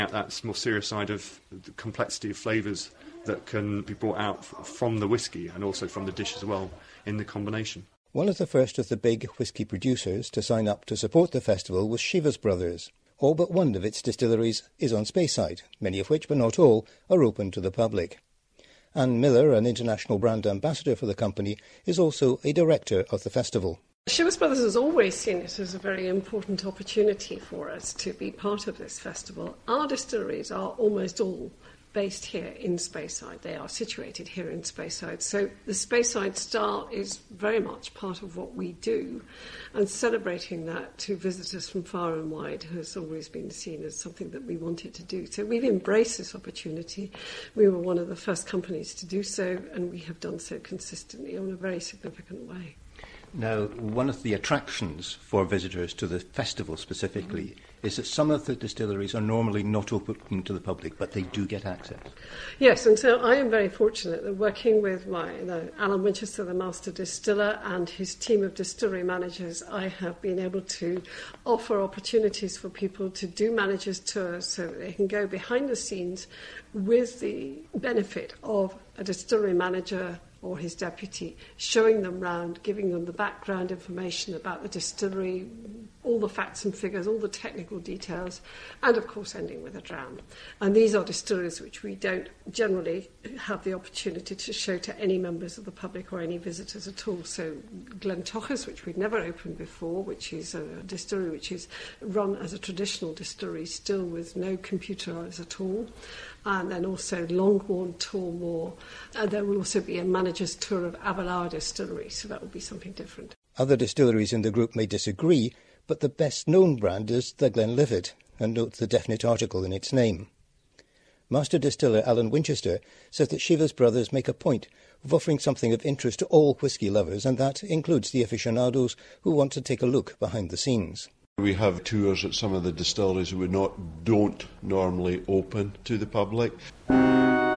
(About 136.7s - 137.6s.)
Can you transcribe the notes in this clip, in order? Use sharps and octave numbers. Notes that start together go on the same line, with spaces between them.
C3 C4 D#4 F#4 F#5